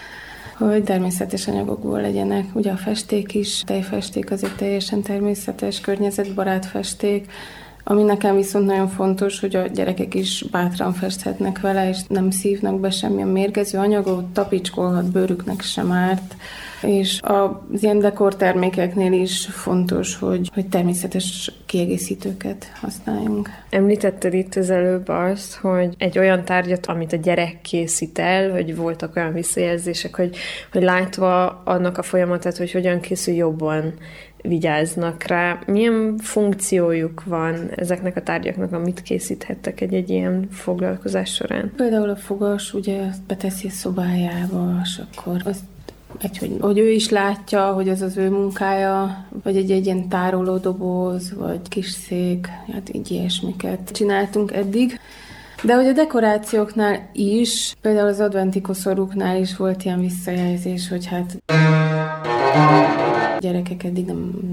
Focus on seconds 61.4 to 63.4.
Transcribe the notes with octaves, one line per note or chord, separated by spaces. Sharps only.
D#3
A#2
C3
D3
C3
A2
A#2
A2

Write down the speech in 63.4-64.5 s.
gyerekek eddig nem